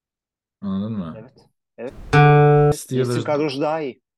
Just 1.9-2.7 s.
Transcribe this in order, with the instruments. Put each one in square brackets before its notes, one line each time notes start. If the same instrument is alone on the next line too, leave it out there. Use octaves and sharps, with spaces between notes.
[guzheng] D3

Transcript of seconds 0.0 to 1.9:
Anladın mı? Evet. Evet.